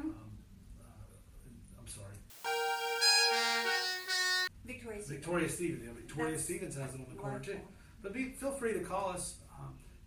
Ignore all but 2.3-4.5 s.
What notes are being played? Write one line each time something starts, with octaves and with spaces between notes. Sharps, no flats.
A#4 G5
G#5
A#3
F#4
F#4